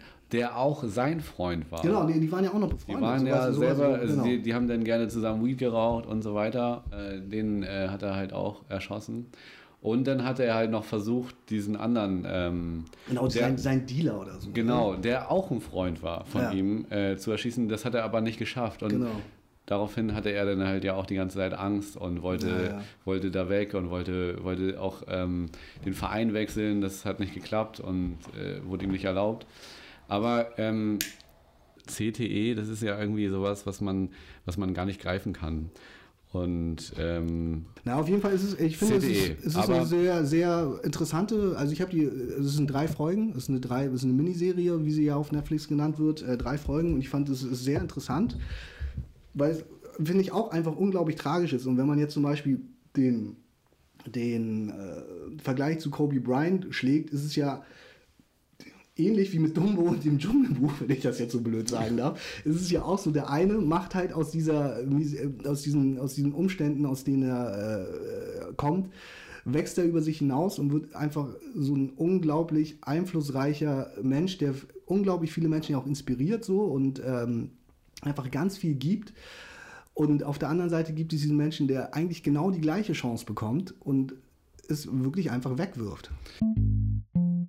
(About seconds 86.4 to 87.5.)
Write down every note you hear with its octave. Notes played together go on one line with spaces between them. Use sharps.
A3
G#1
F3